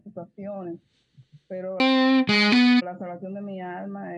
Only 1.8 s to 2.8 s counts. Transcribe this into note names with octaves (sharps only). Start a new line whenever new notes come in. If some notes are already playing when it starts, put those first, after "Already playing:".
Already playing: C4
G#3
B3